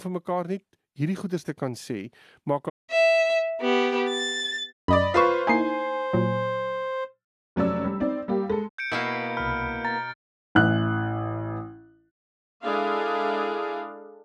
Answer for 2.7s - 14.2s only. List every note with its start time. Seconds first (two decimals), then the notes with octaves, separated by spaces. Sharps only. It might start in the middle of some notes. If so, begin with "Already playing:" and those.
2.91 E5
3.61 B3 G4
4.09 A6
4.88 F#2 D5 D#5 B5
5.14 F4 B4 C5 C#6 B6 C7 E7
5.47 A#3 D#4 E4 G#5 C7
6.13 A#2 F#3
7.56 F1 F#3 C#4 D5 E6
7.84 G3
8.00 C4 D#4 D5
8.28 G3 A#3 G4
8.50 G#3 A4
8.78 G6 C#7 D7
8.92 B2 A#3 B3 E4 E5 F5
9.37 C2 B5 F6
9.85 A#5 A6
10.55 A1 E3 F#6
12.63 G#3 D4 E4 G#4 A4 F5